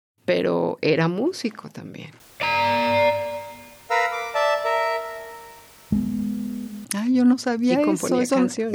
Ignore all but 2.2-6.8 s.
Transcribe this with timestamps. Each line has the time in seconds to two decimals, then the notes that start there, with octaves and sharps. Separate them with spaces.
2.42 D5 A#5
3.90 A#4 B4 F5 A#5 E6
4.12 D6
4.35 D5 E5 A5
4.65 A#4 E5
5.92 G#3 B3